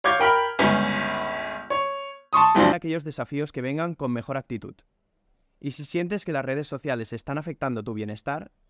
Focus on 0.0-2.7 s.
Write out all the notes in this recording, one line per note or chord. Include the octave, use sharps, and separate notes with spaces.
C#5 F5 C#6 D6 G6 G#6
A#4 G5 B5 F6
G1 C#2 C#4 B4 G6
C#5
A5 C6 C#6 D#6
D2 G2 F3 F#3 C4 D4